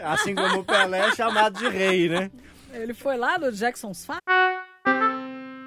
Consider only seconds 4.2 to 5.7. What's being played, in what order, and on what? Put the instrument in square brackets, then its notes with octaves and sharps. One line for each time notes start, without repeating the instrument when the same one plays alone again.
[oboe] F#4
[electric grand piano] C4 [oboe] G4
[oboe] A4